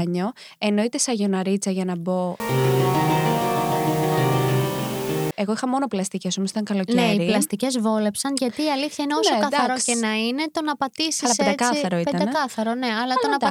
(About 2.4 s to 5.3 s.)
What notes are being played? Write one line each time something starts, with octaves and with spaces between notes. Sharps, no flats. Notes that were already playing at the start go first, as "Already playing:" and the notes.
Already playing: A3 A#4 C5 D5
C3
F#3
F#3
D#3 A#4
D#3 C5
A#3 D5
F#3
D#3
D#3
D#3
F#3
D#5
C3 D5
C3 C5
G3 A4
C3
A3
A3
D#3 A4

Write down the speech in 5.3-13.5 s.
Εγώ είχα μόνο πλαστικές, όμως ήταν καλοκαίρι. Ναι, οι πλαστικές βόλεψαν γιατί η αλήθεια είναι όσο Ναι, καθαρό εντάξει. και να είναι, το να πατήσεις Αλλά έτσι. πεντακάθαρο ήτανε. Πεντακάθαρο, ναι. Αλλά το να εντάξει.